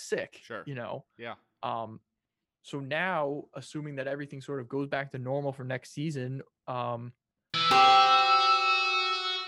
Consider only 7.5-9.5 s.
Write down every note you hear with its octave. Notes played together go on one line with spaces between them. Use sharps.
E3 E6
F#4 G4 C5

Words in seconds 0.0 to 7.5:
sick. Sure. You know, Yeah. um, so now, assuming that everything sort of goes back to normal for next season, um,